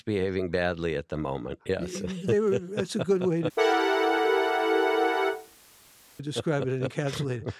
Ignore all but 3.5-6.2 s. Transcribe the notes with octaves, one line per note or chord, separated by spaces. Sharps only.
E4 G4 A4 A#4 F#5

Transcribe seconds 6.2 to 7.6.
describe it and encapsulate